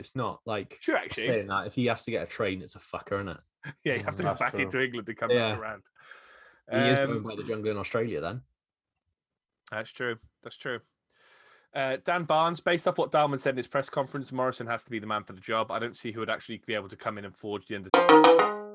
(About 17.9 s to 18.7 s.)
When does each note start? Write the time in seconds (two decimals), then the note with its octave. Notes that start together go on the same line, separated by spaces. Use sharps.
17.94 F3
18.09 D#3
18.24 E3
18.39 G#3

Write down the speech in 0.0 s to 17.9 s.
It's not like Sure, actually, saying that if he has to get a train, it's a fucker, isn't it? yeah, you have to go That's back true. into England to come Yeah. back around. He is Um, going by the jungle in Australia then. That's true. That's true. Uh, Dan Barnes, based off what Dalman said in his press conference, Morrison has to be the man for the job. I don't see who would actually be able to come in and forge the under